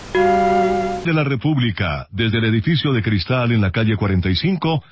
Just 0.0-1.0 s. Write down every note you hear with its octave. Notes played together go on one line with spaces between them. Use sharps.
G3 F#4 F5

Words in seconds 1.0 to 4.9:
de la República, desde el edificio de cristal en la calle 45,